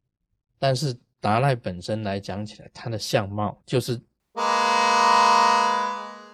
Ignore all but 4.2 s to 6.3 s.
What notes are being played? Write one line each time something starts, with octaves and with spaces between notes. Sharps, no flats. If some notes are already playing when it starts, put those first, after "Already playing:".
G#3 A#3 B4